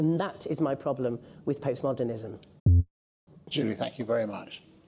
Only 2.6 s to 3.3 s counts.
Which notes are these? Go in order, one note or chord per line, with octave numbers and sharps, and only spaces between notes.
F2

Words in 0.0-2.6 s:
And that is my problem with postmodernism.